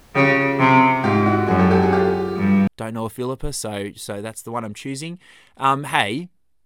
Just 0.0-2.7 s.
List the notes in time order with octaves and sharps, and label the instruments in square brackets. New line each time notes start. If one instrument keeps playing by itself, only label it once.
[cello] C#3 [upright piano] F4 G4
[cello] C3
[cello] G#2 [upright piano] F4 G4
[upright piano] E4 F#4
[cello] F#2 [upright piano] F#4 G#4
[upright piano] G4 A4
G4 A4
F#4 G#4
F4 G4
[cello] G2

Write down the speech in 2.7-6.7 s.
Don't know a Philippa, so so that's the one I'm choosing. Um, hey,